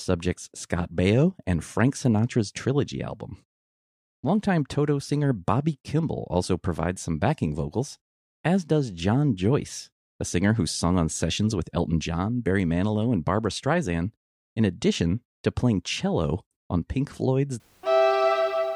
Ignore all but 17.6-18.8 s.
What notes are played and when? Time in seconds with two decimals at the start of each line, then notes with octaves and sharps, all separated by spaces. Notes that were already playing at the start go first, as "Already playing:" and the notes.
17.85 G4 E5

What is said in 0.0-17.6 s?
subjects Scott Baio and Frank Sinatra's Trilogy album. Longtime Toto singer Bobby Kimball also provides some backing vocals, as does John Joyce, a singer who's sung on sessions with Elton John, Barry Manilow, and Barbra Streisand, in addition to playing cello on Pink Floyd's